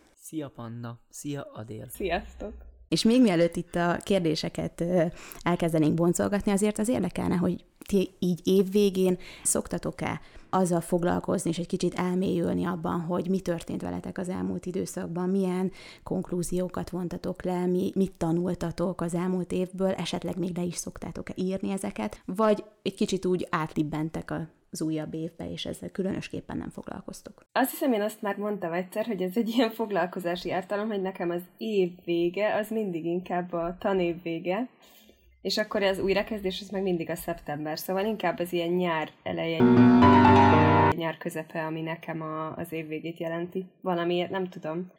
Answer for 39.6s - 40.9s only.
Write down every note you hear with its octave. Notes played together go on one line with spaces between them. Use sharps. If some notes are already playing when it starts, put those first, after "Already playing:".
Already playing: B2 F#3 A#3
B2
G2 B5
A#5
G2 A5
G#5 A#5
D#3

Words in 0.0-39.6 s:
Szia Panna, szia Adél! Sziasztok! És még mielőtt itt a kérdéseket elkezdenénk boncolgatni, azért az érdekelne, hogy ti így évvégén szoktatok-e azzal foglalkozni, és egy kicsit elmélyülni abban, hogy mi történt veletek az elmúlt időszakban, milyen konklúziókat vontatok le, mi, mit tanultatok az elmúlt évből, esetleg még le is szoktátok-e írni ezeket, vagy egy kicsit úgy átlibbentek a az újabb évbe, és ezzel különösképpen nem foglalkoztok. Azt hiszem, én azt már mondtam egyszer, hogy ez egy ilyen foglalkozási ártalom, hogy nekem az év vége, az mindig inkább a tanév vége, és akkor az újrakezdés az meg mindig a szeptember, szóval inkább az ilyen nyár eleje,